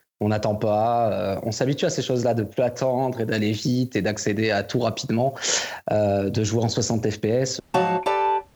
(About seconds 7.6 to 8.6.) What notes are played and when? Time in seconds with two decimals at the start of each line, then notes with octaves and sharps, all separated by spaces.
7.74 G#2 F3 F#3 F#4 C#5 A5
8.06 G4 A4 B4 D5 A5